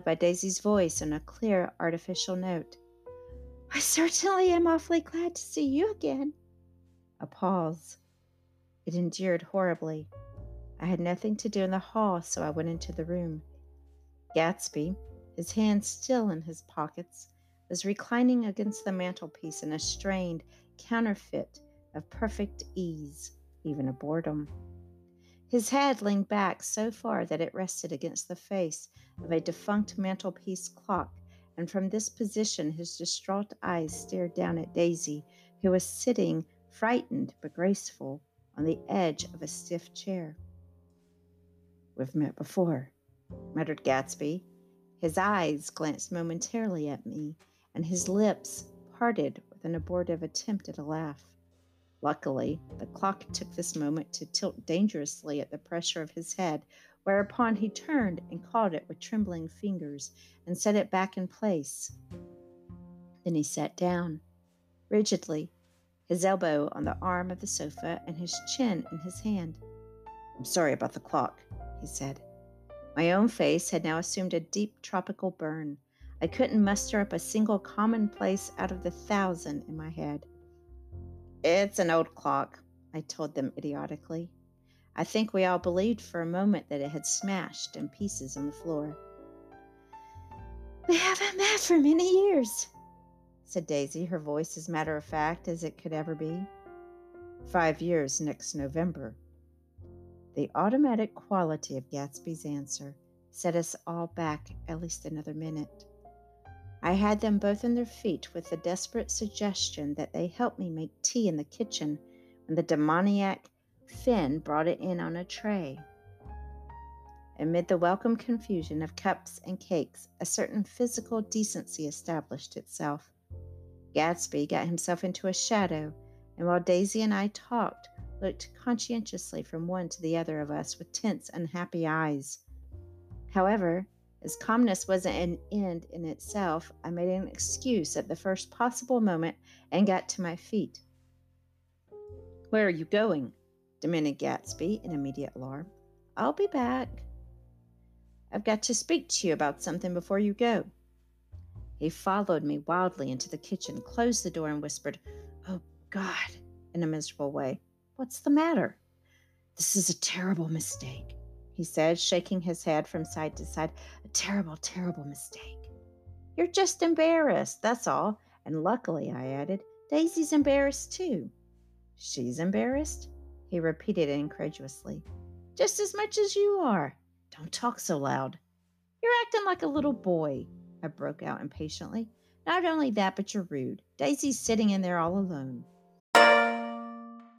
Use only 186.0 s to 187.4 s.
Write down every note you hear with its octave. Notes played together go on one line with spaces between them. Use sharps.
A#3 D5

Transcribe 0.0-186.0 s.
by Daisy's voice in a clear, artificial note. I certainly am awfully glad to see you again. A pause. It endured horribly. I had nothing to do in the hall, so I went into the room. Gatsby, his hands still in his pockets, was reclining against the mantelpiece in a strained counterfeit of perfect ease, even of boredom. His head leaned back so far that it rested against the face of a defunct mantelpiece clock, and from this position his distraught eyes stared down at Daisy, who was sitting, frightened but graceful, on the edge of a stiff chair. We've met before, muttered Gatsby. His eyes glanced momentarily at me, and his lips parted with an abortive attempt at a laugh. Luckily, the clock took this moment to tilt dangerously at the pressure of his head, whereupon he turned and caught it with trembling fingers and set it back in place. Then he sat down, rigidly, his elbow on the arm of the sofa and his chin in his hand. I'm sorry about the clock, he said. My own face had now assumed a deep tropical burn. I couldn't muster up a single commonplace out of the thousand in my head. It's an old clock, I told them idiotically. I think we all believed for a moment that it had smashed in pieces on the floor. We haven't met for many years, said Daisy, her voice as matter of fact as it could ever be. Five years next November. The automatic quality of Gatsby's answer set us all back at least another minute. I had them both on their feet with the desperate suggestion that they help me make tea in the kitchen when the demoniac Finn brought it in on a tray. Amid the welcome confusion of cups and cakes, a certain physical decency established itself. Gatsby got himself into a shadow, and while Daisy and I talked, looked conscientiously from one to the other of us with tense, unhappy eyes. However, as calmness wasn't an end in itself, I made an excuse at the first possible moment and got to my feet. Where are you going? demanded Gatsby in immediate alarm. I'll be back. I've got to speak to you about something before you go. He followed me wildly into the kitchen, closed the door, and whispered, Oh, God, in a miserable way. What's the matter? This is a terrible mistake he said, shaking his head from side to side. A terrible, terrible mistake. You're just embarrassed, that's all. And luckily, I added, Daisy's embarrassed too. She's embarrassed? He repeated incredulously. Just as much as you are. Don't talk so loud. You're acting like a little boy, I broke out impatiently. Not only that, but you're rude. Daisy's sitting in there all alone.